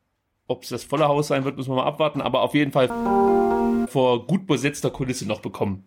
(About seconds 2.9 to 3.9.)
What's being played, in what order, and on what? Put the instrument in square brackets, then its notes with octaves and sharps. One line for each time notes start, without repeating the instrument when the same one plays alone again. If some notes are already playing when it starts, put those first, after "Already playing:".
Already playing: [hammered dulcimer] A#3
G3
F4
A#3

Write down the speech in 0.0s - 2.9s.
ob es das volle Haus sein wird, müssen wir mal abwarten, aber auf jeden Fall